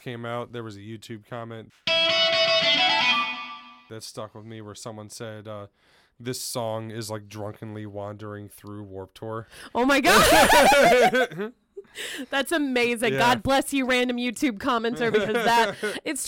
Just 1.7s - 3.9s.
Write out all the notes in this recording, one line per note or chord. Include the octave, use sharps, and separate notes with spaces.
E4 E5
F#4
F#4
F#4
D4
E4 F#5
E4 A5
B3 B5
D6